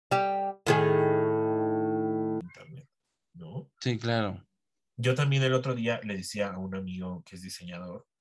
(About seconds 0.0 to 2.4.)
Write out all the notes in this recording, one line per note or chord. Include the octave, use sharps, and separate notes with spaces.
G3 G4
A2 D#3 G#4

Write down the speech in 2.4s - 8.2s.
Internet, ¿no? Sí, claro. Yo también el otro día le decía a un amigo que es diseñador